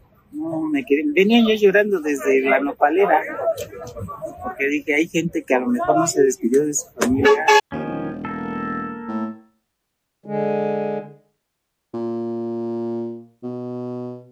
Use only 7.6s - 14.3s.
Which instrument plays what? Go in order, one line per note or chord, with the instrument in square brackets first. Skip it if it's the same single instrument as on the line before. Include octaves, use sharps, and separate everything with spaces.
[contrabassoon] D#2 [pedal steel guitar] D#3 F3 C#4
[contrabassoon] E1
[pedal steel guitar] A#3 A4
[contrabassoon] A2
[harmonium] D3 G#3
[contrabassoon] A#2
B2